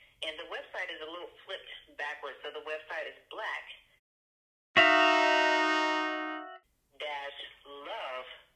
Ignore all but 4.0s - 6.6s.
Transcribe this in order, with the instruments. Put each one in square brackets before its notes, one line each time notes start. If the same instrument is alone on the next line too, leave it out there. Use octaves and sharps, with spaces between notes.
[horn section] D#4 [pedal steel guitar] F#4 E5 F5